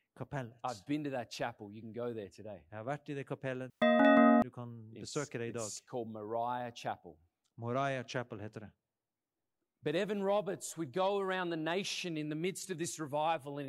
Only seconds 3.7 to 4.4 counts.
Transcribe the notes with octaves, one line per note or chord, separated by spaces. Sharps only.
A#3 D#5
C#4
D#5
A#3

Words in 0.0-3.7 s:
kapellet. I've been to that chapel. You can go there today. Jeg har vært i det kapellet.